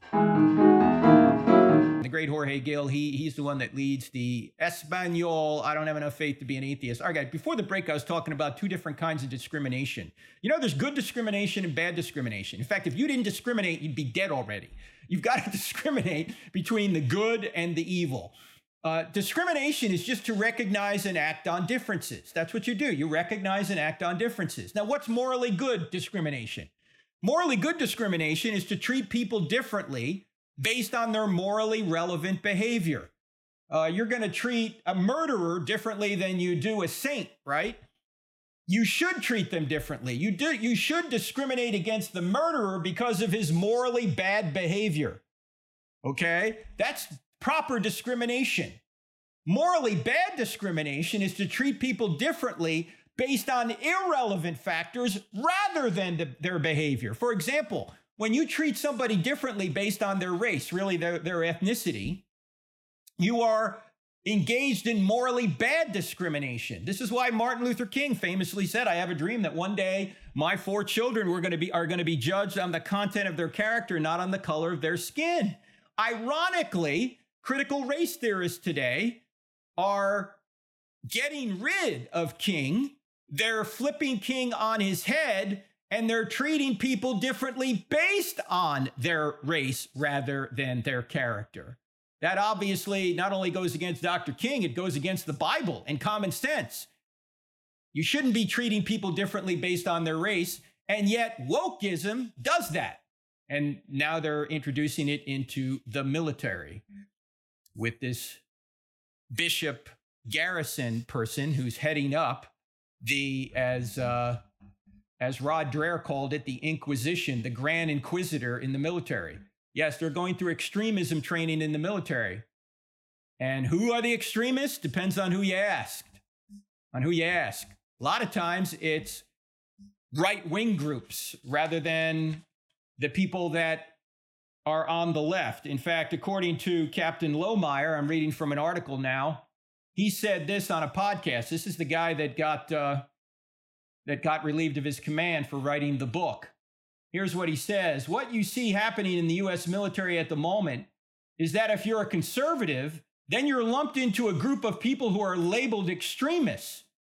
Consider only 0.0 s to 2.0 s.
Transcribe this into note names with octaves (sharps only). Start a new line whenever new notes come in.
E3 G#3
D#3
G#3 D#4 F#4
E2
D#3 A#3 E4
C#3
F#3 A#3 C#4 E4
D#3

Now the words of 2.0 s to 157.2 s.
The great Jorge Gil, he he's the one that leads the Espanol. I don't have enough faith to be an atheist. All right, before the break, I was talking about two different kinds of discrimination. You know, there's good discrimination and bad discrimination. In fact, if you didn't discriminate, you'd be dead already. You've got to discriminate between the good and the evil. Uh, discrimination is just to recognize and act on differences. That's what you do. You recognize and act on differences. Now, what's morally good discrimination? Morally good discrimination is to treat people differently based on their morally relevant behavior. Uh, you're going to treat a murderer differently than you do a saint, right? You should treat them differently. You do you should discriminate against the murderer because of his morally bad behavior. Okay? That's proper discrimination. Morally bad discrimination is to treat people differently based on irrelevant factors rather than their behavior. For example, when you treat somebody differently based on their race, really their, their ethnicity, you are engaged in morally bad discrimination. This is why Martin Luther King famously said, I have a dream that one day my four children were going to be are going to be judged on the content of their character, not on the color of their skin. Ironically, critical race theorists today are getting rid of King. They're flipping King on his head and they're treating people differently based on their race rather than their character. That obviously not only goes against Dr. King, it goes against the Bible and common sense. You shouldn't be treating people differently based on their race, and yet wokeism does that. And now they're introducing it into the military with this Bishop Garrison person who's heading up the, as uh, as Rod Dreher called it, the Inquisition, the Grand Inquisitor in the military. Yes, they're going through extremism training in the military. And who are the extremists? Depends on who you ask. On who you ask. A lot of times it's right wing groups rather than the people that are on the left. In fact, according to Captain Lohmeier, I'm reading from an article now. He said this on a podcast. This is the guy that got uh, that got relieved of his command for writing the book. Here's what he says What you see happening in the U.S. military at the moment is that if you're a conservative, then you're lumped into a group of people who are labeled extremists